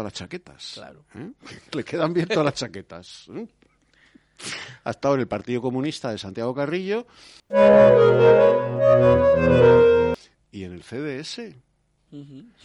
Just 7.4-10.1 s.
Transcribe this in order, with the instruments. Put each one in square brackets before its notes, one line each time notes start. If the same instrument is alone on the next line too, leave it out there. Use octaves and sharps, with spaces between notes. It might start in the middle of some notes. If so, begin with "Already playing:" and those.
[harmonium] G#3 B4 C#5
B2 B4 C#5
B2 G#4 A#4
G#3 A#4 C5
B2 B4 C#5
B2
B2 C#5 D#5
E2 B4 C#5
E2 C#5
C5
B2 B4
E2 A#4 C5
E2